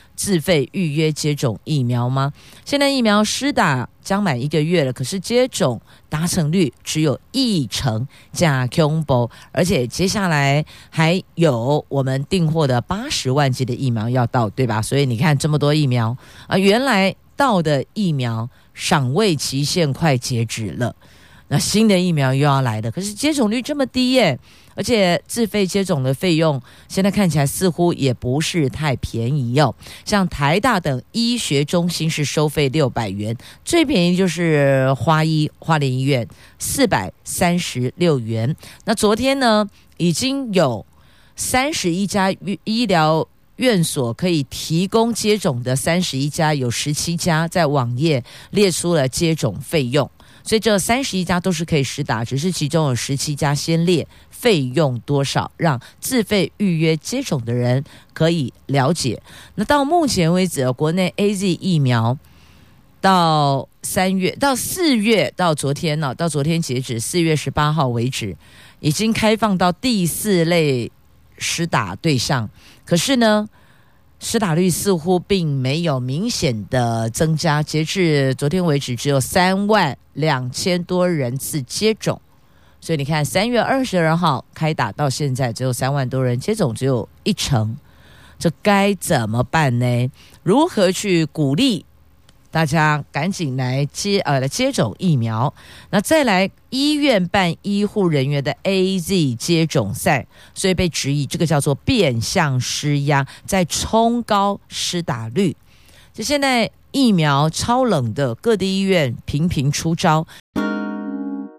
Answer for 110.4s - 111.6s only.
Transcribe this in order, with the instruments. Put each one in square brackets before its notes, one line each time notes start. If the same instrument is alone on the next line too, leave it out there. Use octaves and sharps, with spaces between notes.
[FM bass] G#3 [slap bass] C4 D4 [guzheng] D#4 F#4 A#4
[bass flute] C#4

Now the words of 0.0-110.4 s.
自费预约接种疫苗吗？现在疫苗施打将满一个月了，可是接种达成率只有一成，加恐怖，而且接下来还有我们订货的八十万剂的疫苗要到，对吧？所以你看这么多疫苗啊，原来到的疫苗赏味期限快截止了，那新的疫苗又要来了，可是接种率这么低耶。而且自费接种的费用，现在看起来似乎也不是太便宜哟。像台大等医学中心是收费六百元，最便宜就是花医花莲医院四百三十六元。那昨天呢，已经有三十一家医疗院所可以提供接种的三十一家，有十七家在网页列出了接种费用，所以这三十一家都是可以实打，只是其中有十七家先列。费用多少？让自费预约接种的人可以了解。那到目前为止，国内 AZ 疫苗 到三月到四月到昨天呢，到昨天截止四月十八号为止，已经开放到第四类施打对象。可是呢，施打率似乎并没有明显的增加。截至昨天为止，只有三万两千多人次接种。所以你看，三月二十二号开打到现在，只有三万多人接种，只有一成，这该怎么办呢？如何去鼓励大家赶紧来接呃来接种疫苗？那再来医院办医护人员的 AZ 接种赛，所以被质疑这个叫做变相施压，在冲高施打率。就现在疫苗超冷的，各地医院频频出招，